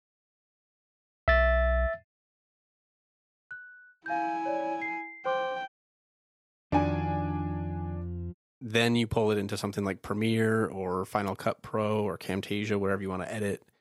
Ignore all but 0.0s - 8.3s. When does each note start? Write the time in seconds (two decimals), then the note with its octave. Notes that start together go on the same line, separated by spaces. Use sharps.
1.28 B1 E5 A6
3.51 F#6
4.06 E4 F5 G#5 G6
4.46 C#5 D5
4.82 C7
5.25 C5 G5 C6 D6
6.72 F2 D#3 F3 D4 F#4 D5 G#5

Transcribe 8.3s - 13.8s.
then you pull it into something like Premiere or Final Cut Pro or Camtasia wherever you want to edit